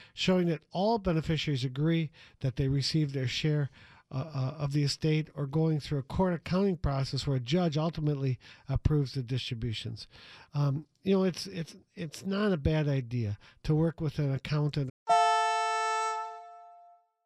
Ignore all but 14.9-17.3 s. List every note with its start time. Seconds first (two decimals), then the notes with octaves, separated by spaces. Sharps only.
15.09 A4 F5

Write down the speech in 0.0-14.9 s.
showing that all beneficiaries agree that they received their share uh, uh, of the estate, or going through a court accounting process where a judge ultimately approves the distributions. Um, you know, it's it's it's not a bad idea to work with an accountant